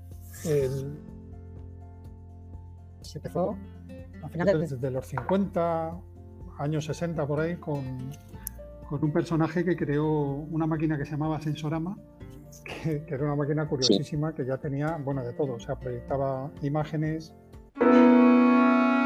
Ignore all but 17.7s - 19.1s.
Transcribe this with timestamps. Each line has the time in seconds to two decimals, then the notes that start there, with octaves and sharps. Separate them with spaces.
17.80 B3 C#4 E4 A#4 E5